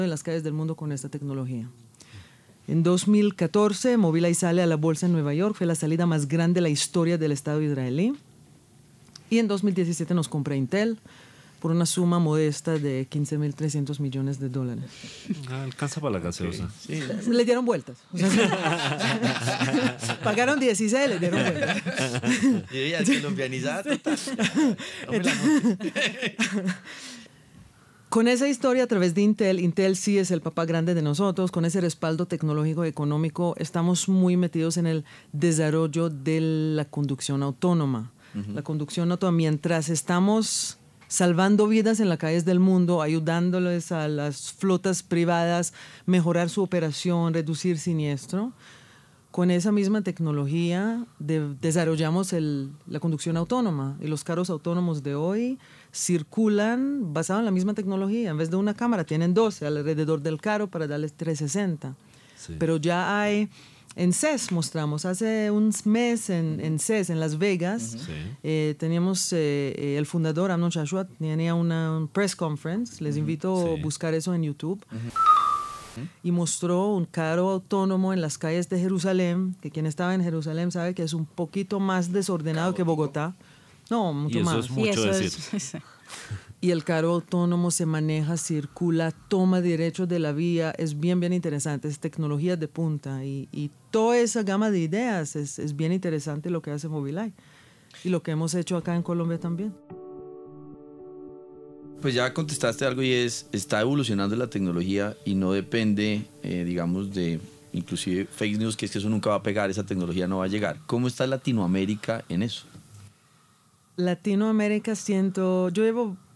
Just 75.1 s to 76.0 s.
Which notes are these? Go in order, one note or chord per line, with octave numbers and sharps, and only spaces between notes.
E6
D#6
D6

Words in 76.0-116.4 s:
y mostró un carro autónomo en las calles de Jerusalén, que quien estaba en Jerusalén sabe que es un poquito más desordenado que Bogotá. No, mucho y eso más. Es mucho decir. y el carro autónomo se maneja, circula, toma derechos de la vía, es bien, bien interesante, es tecnología de punta y, y toda esa gama de ideas es, es, bien interesante lo que hace Mobileye y lo que hemos hecho acá en Colombia también. Pues ya contestaste algo y es, está evolucionando la tecnología y no depende, eh, digamos, de inclusive fake news, que es que eso nunca va a pegar, esa tecnología no va a llegar. ¿Cómo está Latinoamérica en eso? Latinoamérica siento, yo llevo